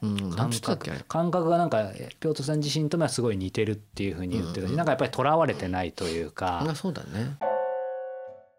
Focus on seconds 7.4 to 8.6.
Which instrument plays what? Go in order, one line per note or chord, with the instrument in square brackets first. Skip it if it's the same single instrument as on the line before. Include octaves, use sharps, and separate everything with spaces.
[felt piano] C5 C#5 E5 F#5 A5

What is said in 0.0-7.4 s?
うん、感覚感覚がなんかピョートルさん自身ともすごい似てるっていうふうに言ってたし、なんかやっぱりとらわれてないというか、あそうだね。